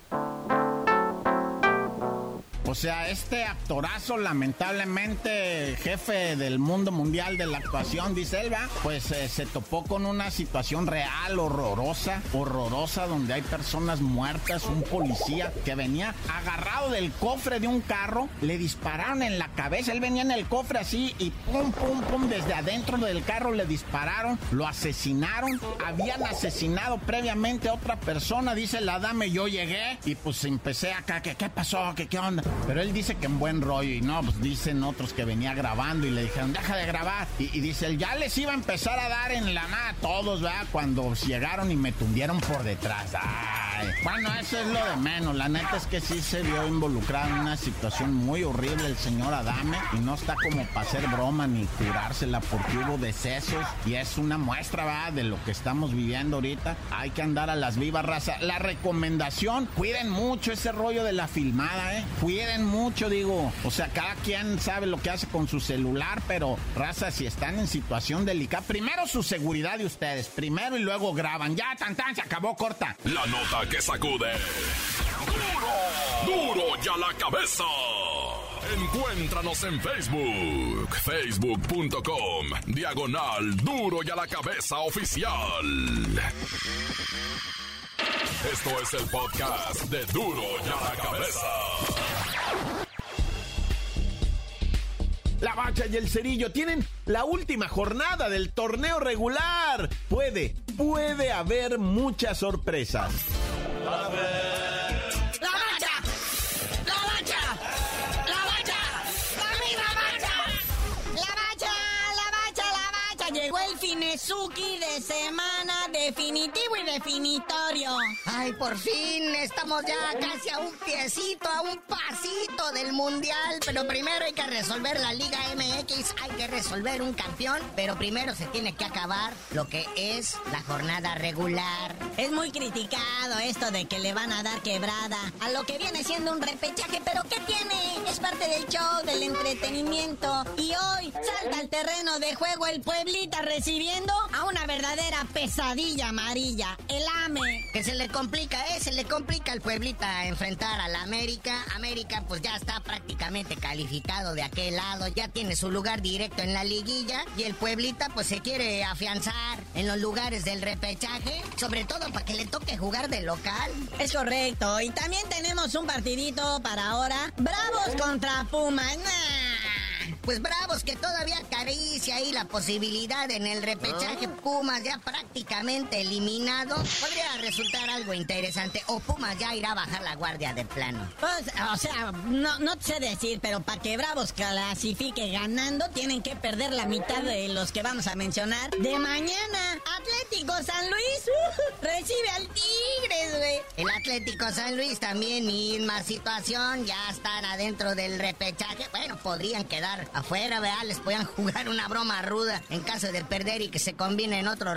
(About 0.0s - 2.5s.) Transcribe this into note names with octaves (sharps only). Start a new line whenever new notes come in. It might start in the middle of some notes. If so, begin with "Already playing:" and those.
D3 A3 C4 E4
D3 A3 C4 E4
F#3 A3 C4 E4 A4 A5
F#3 A3 C4 E4
B2 F#3 A3 G4 G5
B2 F#3 A3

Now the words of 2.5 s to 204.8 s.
O sea, este actorazo, lamentablemente, jefe del mundo mundial de la actuación, dice él. Pues eh, se topó con una situación real, horrorosa, horrorosa, donde hay personas muertas, un policía que venía agarrado del cofre de un carro, le dispararon en la cabeza, él venía en el cofre así y pum, pum, pum, desde adentro del carro le dispararon, lo asesinaron, habían asesinado previamente a otra persona, dice la dame, yo llegué y pues empecé acá, que qué pasó, que qué onda, pero él dice que en buen rollo y no, pues dicen otros que venía grabando y le dijeron, deja de grabar, y, dice él, ya les iba a empezar a dar en la nada a todos, ¿verdad? Cuando llegaron y me tundieron por detrás, bueno, eso es lo de menos, la neta es que sí se vio involucrado en una situación muy horrible el señor Adame y no está como para hacer broma ni curársela porque hubo decesos y es una muestra ¿va? de lo que estamos viviendo ahorita. Hay que andar a las vivas raza. La recomendación, cuiden mucho ese rollo de la filmada, ¿eh? Cuiden mucho, digo. O sea, cada quien sabe lo que hace con su celular, pero raza, si están en situación delicada, primero su seguridad de ustedes, primero y luego graban. Ya, tan tan, se acabó corta. La nota que sacude. ¡Duro! ¡Duro ya la cabeza! Encuéntranos en Facebook, facebook.com, diagonal duro y a la cabeza oficial. Esto es el podcast de duro y a la cabeza. La Bacha y el Cerillo tienen la última jornada del torneo regular. Puede, puede haber muchas sorpresas. ¡La Finezuki de semana definitivo y definitorio. Ay, por fin estamos ya casi a un piecito, a un pasito del mundial. Pero primero hay que resolver la Liga MX, hay que resolver un campeón. Pero primero se tiene que acabar lo que es la jornada regular. Es muy criticado esto de que le van a dar quebrada a lo que viene siendo un repechaje, pero ¿qué tiene? Es parte del show, del entretenimiento. Y hoy salta al terreno de juego el Pueblita recibiendo a una verdadera pesadilla amarilla, el AME. Que se le complica, ¿eh? Se le complica al Pueblita enfrentar a la América. América pues ya está prácticamente calificado de aquel lado, ya tiene su lugar directo en la liguilla. Y el Pueblita pues se quiere afianzar en los lugares del repechaje, sobre todo para que le toque jugar de local. Es correcto. Y también tenemos un partidito para ahora. Bravos contra Pumas. Nah. Pues Bravos que todavía acaricia ahí la posibilidad en el repechaje. Ah. Pumas ya prácticamente eliminado. Podría resultar algo interesante. O Pumas ya irá a bajar la guardia de plano. Pues, o sea, no, no sé decir, pero para que Bravos clasifique ganando, tienen que perder la mitad de los que vamos a mencionar. De mañana, Atlético San Luis uh, recibe al Tigres, güey. El Atlético San Luis también, misma situación. Ya están adentro del repechaje. Bueno, podrían quedar afuera, ¿verdad? Les puedan jugar una broma ruda en caso de perder y que se combinen otros